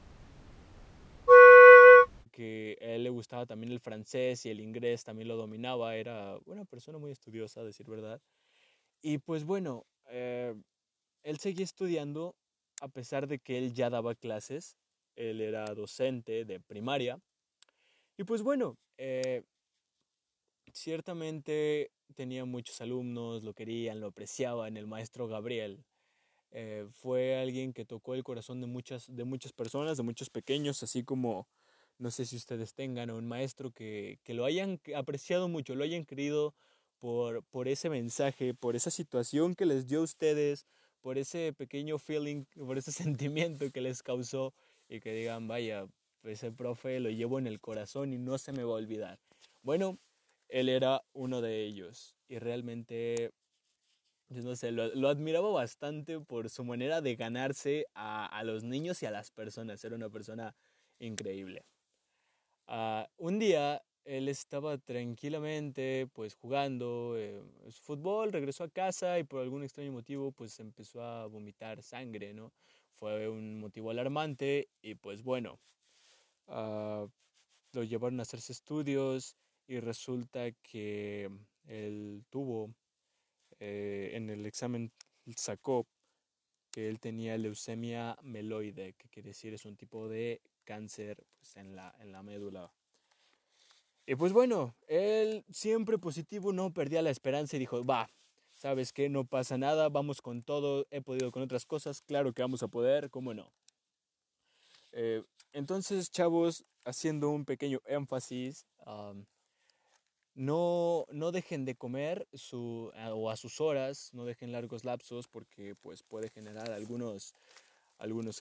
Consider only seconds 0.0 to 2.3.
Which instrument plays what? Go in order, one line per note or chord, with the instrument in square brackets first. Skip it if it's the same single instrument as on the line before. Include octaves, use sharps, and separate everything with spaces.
[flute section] B4 C#6